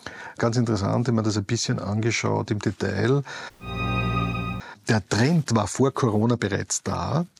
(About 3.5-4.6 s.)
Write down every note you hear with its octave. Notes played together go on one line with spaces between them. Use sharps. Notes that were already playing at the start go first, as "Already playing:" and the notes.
A#1 F#2 F3 G4 D#6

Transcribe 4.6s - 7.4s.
Der Trend war vor Corona bereits da.